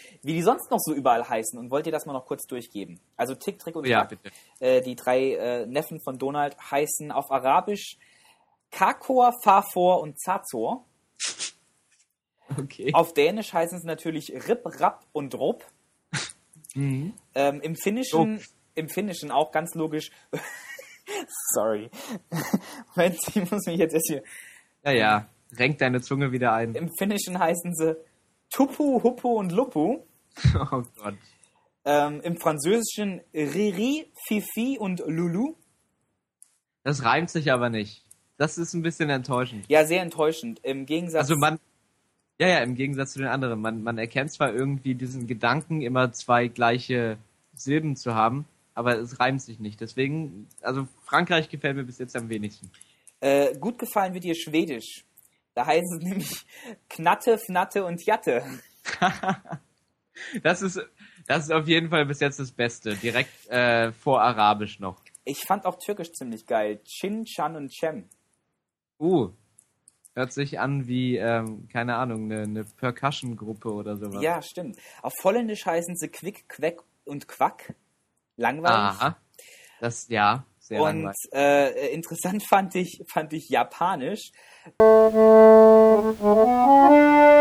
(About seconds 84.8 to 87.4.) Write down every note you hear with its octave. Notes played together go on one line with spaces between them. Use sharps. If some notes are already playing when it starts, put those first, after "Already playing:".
Already playing: A3
A3
G#3
A3
G#3
A3
B3
C#4
F4
D4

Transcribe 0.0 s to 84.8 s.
wie die sonst noch so überall heißen und wollte dir das mal noch kurz durchgeben. Also Tick, Trick und Ja, Track. bitte. Äh, die drei äh, Neffen von Donald heißen auf Arabisch Kakor, Fafor und Zazor. Okay. Auf Dänisch heißen sie natürlich Rip, Rap und Rup. Mhm. Ähm, Im Finnischen, im Finnischen auch ganz logisch. Sorry. Moment, ich muss mich jetzt erst hier. Ja, ja. Renk deine Zunge wieder ein. Im Finnischen heißen sie Tupu, Huppu und Lupu. Oh Gott. Ähm, Im Französischen Riri, Fifi und Lulu. Das reimt sich aber nicht. Das ist ein bisschen enttäuschend. Ja, sehr enttäuschend. Im Gegensatz. Also man, ja, ja, im Gegensatz zu den anderen. Man, man erkennt zwar irgendwie diesen Gedanken, immer zwei gleiche Silben zu haben, aber es reimt sich nicht. Deswegen, also Frankreich gefällt mir bis jetzt am wenigsten. Äh, gut gefallen wird dir Schwedisch. Da heißen es nämlich Knatte, Fnatte und Jatte. Das ist, das ist auf jeden Fall bis jetzt das Beste. Direkt äh, vor Arabisch noch. Ich fand auch Türkisch ziemlich geil. Chin, Chan und Cem. Uh, hört sich an wie, ähm, keine Ahnung, eine, eine Percussion-Gruppe oder sowas. Ja, stimmt. Auf Holländisch heißen sie Quick, Queck und Quack. Langweilig. Aha. Das, ja, sehr und langweilig. äh, interessant fand ich, fand ich Japanisch.